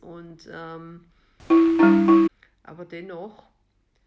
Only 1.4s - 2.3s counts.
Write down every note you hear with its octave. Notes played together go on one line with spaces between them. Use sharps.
E4
G3 D4 E4
E4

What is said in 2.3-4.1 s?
aber dennoch,